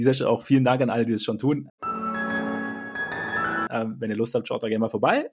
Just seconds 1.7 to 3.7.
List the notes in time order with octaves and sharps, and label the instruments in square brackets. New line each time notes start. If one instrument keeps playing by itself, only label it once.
[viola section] F#3 A3 C#4 [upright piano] E6
[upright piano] G#6
G#6
G#6
[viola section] F#3 A3 E4 [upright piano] A6
[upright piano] G#6
E6
F#6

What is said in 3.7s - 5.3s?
Ähm, wenn ihr Lust habt, schaut da gerne mal vorbei.